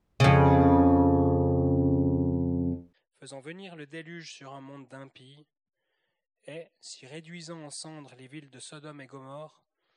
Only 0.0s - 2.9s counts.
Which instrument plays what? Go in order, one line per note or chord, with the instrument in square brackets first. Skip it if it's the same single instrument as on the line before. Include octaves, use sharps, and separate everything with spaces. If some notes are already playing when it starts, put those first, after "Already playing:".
[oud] F2 C#3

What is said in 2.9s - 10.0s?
faisant venir le déluge sur un monde d'impies, et, si réduisant en cendres les villes de Sodome et Gomorre,